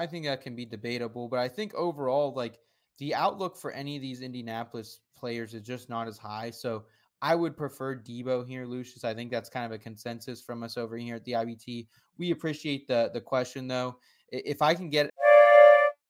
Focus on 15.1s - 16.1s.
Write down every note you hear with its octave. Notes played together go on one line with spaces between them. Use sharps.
C#5 D5 F5